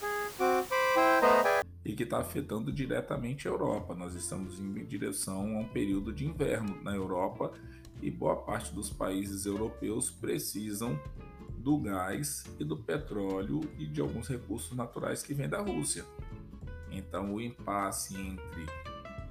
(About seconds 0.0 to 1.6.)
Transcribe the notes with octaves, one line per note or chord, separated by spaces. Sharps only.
G#4
C4 F#4 D6
C5 B5 D6
E4 C5 G5
A3 B3 B4 C5 D#5 A#5
G#4 B4 D5 E5 G5 G#5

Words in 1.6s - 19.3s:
e que está afetando diretamente a Europa. Nós estamos em direção a um período de inverno na Europa e boa parte dos países europeus precisam do gás e do petróleo e de alguns recursos naturais que vêm da Rússia. Então, o impasse entre